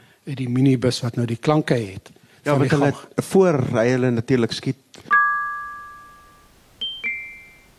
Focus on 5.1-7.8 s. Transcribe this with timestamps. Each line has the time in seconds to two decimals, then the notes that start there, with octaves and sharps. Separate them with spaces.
5.11 D6 G#6
6.81 G7
7.04 C7 D7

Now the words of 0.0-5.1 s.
uit die minibus wat nou die klanke het. Ja, want hulle voor hy hulle natuurlik skiet